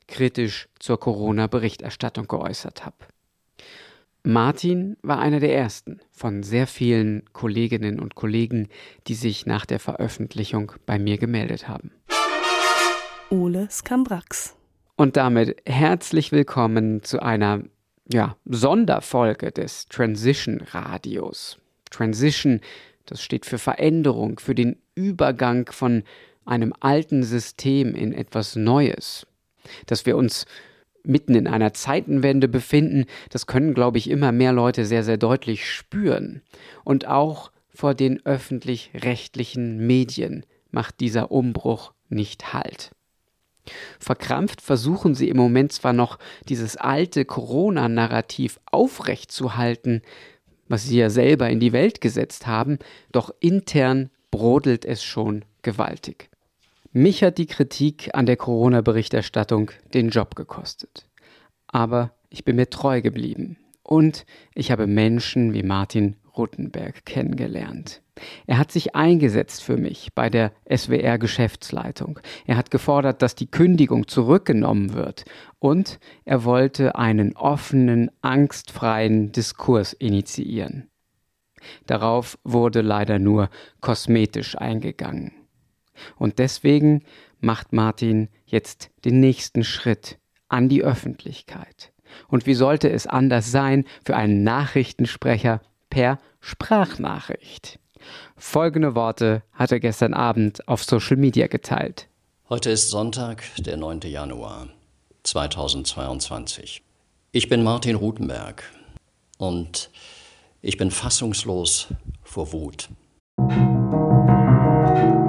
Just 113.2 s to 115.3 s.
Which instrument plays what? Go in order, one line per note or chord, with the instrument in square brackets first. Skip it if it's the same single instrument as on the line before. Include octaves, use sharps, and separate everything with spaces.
[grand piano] C2
C2
C3
D#3
C2
C2
C3
D#3
F#4
A2